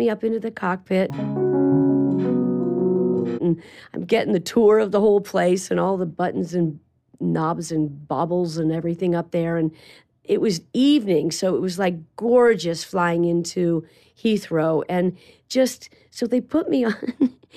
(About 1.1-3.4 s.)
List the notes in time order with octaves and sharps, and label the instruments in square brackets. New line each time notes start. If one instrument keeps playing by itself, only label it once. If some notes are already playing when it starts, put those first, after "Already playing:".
Already playing: [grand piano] C#3
G#3
F#4
C#4
C#3
G#3
F#3
B3
F#3
F4
F#3
B3
A#2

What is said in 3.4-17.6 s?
And I'm getting the tour of the whole place and all the buttons and knobs and baubles and everything up there. And it was evening, so it was like gorgeous flying into Heathrow, and just so they put me on.